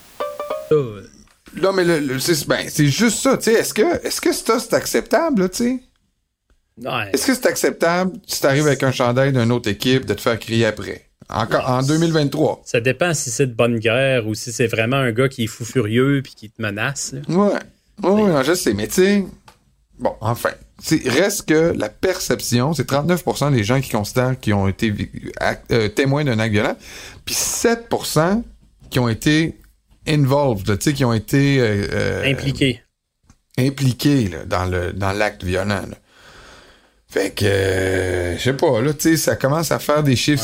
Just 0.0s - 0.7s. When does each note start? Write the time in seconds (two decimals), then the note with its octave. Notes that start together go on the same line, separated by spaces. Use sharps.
0.20 C5 D5
0.39 D5
0.50 C#5 D#5